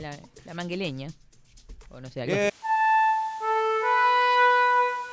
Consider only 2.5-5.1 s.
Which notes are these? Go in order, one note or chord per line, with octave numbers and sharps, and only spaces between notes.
A5
A4
B4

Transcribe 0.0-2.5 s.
la, la mangueleña. O no sé,